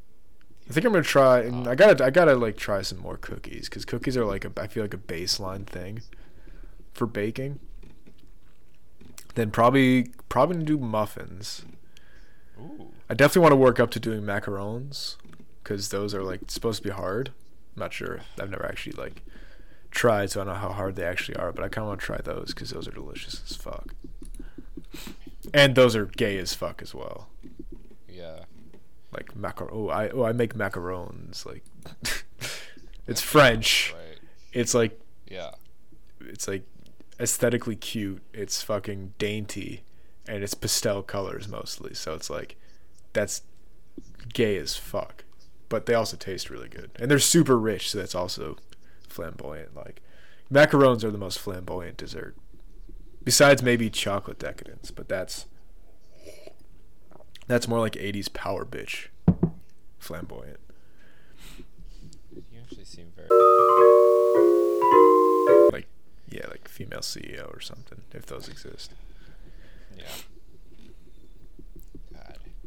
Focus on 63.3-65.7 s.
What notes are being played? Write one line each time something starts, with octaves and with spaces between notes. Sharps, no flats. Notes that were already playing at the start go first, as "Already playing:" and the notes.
Already playing: F#4 A#4 D5 E6
D#6
D6
C6
F#4 A#4 D5 C#6
F4 G#4 C5
B5
D#4 F#4 A#4 C6
F4 G#4 B4 D5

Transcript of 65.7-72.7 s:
Like yeah, like female CEO or something if those exist. Yeah. God.